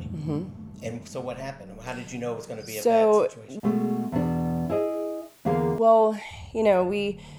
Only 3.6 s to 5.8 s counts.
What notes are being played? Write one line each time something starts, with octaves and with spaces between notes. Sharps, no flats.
B2 G#3 A3
E2 B2 D4
E4 G#4 D#5
E2 D3 A#3 G#4 A#4 F5